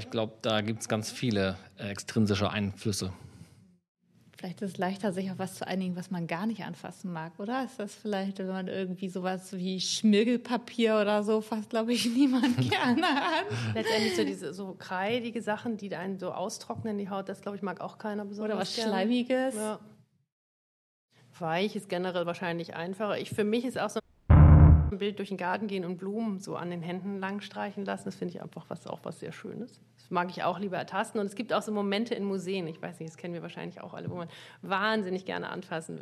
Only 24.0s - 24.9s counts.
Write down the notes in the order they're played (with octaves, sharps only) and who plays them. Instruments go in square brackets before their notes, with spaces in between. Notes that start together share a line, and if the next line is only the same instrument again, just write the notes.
[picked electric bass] F1 D#2 D3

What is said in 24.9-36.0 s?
ein Bild durch den Garten gehen und Blumen so an den Händen lang streichen lassen. Das finde ich einfach was, auch was sehr Schönes. Das mag ich auch lieber ertasten. Und es gibt auch so Momente in Museen, ich weiß nicht, das kennen wir wahrscheinlich auch alle, wo man wahnsinnig gerne anfassen